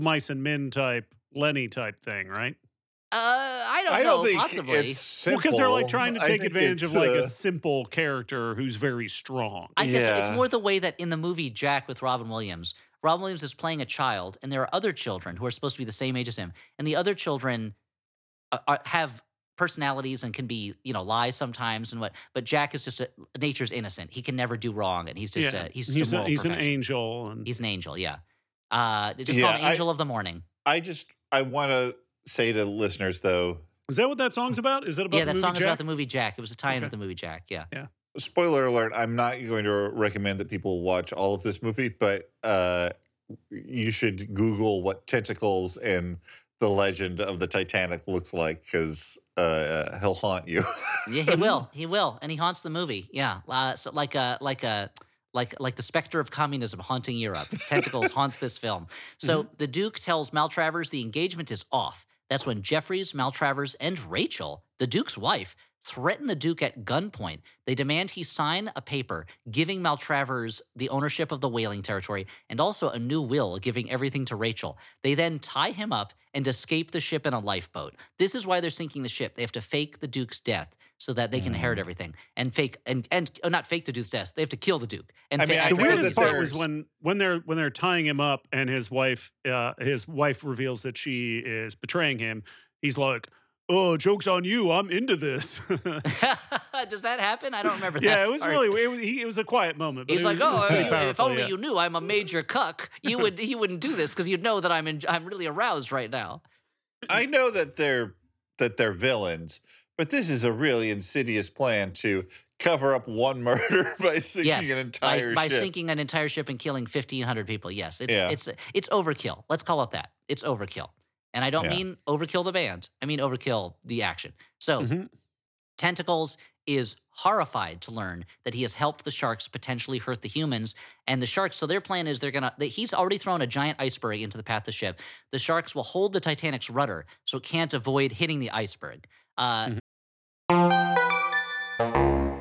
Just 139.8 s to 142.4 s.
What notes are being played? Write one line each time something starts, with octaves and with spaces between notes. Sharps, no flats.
F3
G5
B4
D6
A6
A#2
C#2